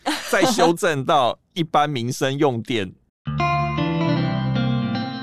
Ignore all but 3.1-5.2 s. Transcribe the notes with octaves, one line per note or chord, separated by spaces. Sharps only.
D2
F4
D2
E3 D4
E4
C2 D4
C4
C2
A#3 C4
A2
C4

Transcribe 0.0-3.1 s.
再修正到一般民生用电